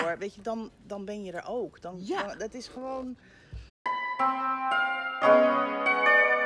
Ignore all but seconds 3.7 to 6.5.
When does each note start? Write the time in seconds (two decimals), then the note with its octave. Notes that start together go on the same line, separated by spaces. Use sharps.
3.86 B5
4.19 C4
4.71 F5
5.22 G#3 B3 C#4 D#5
5.86 F#5
6.06 D5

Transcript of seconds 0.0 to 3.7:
door... Weet je, dan, dan ben je er ook. Dan, Ja. dan- dat is gewoon...